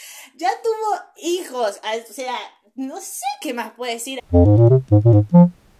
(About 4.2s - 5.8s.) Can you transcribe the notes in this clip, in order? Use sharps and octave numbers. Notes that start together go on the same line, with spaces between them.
F2
G#2
A#2
C3
G#2
A#2
G#2
F3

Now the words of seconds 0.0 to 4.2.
ya tuvo hijos, o sea, no sé qué más puede decir.